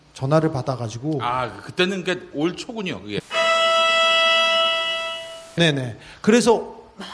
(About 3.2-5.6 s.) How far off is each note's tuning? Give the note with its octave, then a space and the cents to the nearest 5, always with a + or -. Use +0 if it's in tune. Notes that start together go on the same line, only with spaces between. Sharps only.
E5 +0 B5 -20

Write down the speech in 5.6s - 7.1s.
네네. 그래서